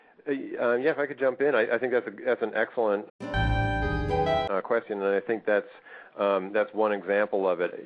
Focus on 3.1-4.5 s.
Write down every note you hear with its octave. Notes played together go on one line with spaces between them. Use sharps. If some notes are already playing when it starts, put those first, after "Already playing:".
G3 C4 D4
A1 G5
E2 D#3 G#4
F#2 B4 G5
E5